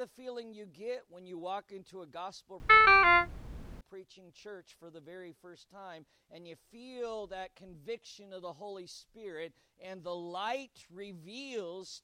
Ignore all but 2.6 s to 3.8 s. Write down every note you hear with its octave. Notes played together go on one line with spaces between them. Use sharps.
A4
G4
F4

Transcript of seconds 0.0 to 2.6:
the feeling you get when you walk into a gospel